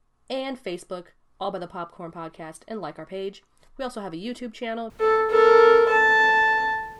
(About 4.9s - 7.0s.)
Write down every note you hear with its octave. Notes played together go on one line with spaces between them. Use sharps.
A4
A4 A#4
A5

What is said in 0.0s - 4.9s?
and Facebook All by the Popcorn Podcast, and like our page. We also have a YouTube channel.